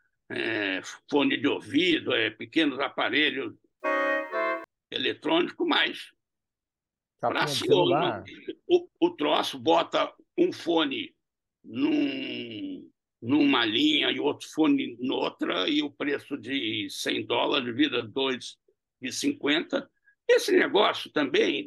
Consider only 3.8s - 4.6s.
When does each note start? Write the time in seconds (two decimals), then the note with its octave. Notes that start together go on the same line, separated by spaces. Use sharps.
3.83 C#4 D#4 F#4 C5 D#5
4.32 A3 E4 F#4 A4 C5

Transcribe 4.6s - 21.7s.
eletrônicos, mas fraciona o, o troço, bota um fone num, numa linha e outro fone noutra, e o preço de 100 dólares vira 2,50. Esse negócio também